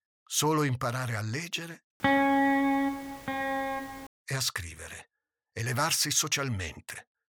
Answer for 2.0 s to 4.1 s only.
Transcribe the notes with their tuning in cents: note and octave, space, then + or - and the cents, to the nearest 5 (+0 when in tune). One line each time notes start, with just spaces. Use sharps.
C#4 -10
C#4 -45